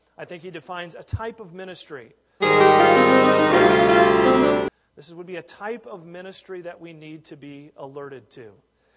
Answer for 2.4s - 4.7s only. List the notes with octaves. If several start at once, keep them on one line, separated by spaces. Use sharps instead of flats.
G#2 D#3 G3 G#4
G4
F4
C4
C4
D#4
D#4
D2 C3 G3 F4
F4
F4
C4
C4
D4